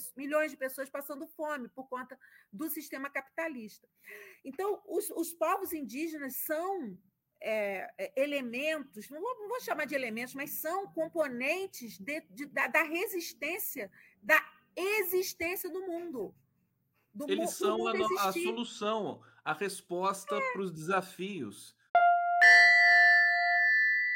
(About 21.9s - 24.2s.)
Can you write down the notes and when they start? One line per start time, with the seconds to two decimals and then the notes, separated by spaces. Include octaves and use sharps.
21.95 F5
22.42 A6 B6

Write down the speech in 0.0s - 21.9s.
milhões de pessoas passando fome por conta do sistema capitalista. Então, os, os povos indígenas são é, é, elementos, não vou, não vou, chamar de elementos, mas são componentes de, de, da, da, resistência, da existência do mundo. Do Eles são a, a, solução, a resposta é. para os desafios